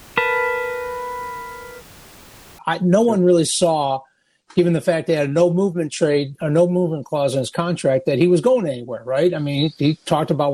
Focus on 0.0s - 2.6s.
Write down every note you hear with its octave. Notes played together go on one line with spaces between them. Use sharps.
A#4 B4 A5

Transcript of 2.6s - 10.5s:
I, no one really saw given the fact they had a no movement trade, a no movement clause in his contract, that he was going anywhere, right? I mean, he, he talked about